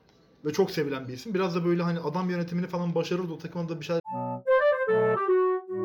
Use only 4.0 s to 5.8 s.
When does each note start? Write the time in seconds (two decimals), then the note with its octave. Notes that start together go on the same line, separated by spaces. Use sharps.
4.07 B2 F#3 B3 A5
4.48 C5
4.60 D5
4.73 C5
4.88 B2 F#3 A3 A4
5.16 G4
5.28 F#4
5.69 A2 G3 F#4